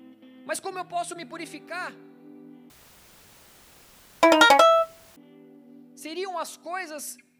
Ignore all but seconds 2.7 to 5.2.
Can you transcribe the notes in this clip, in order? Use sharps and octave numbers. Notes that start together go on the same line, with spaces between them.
E4
D#4
A#4
C#4
E5